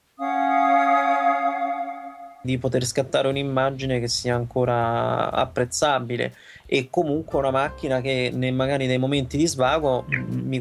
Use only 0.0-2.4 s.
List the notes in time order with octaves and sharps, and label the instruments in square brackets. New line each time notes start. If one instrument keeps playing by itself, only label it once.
[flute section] C#4 F5 F#5 D#6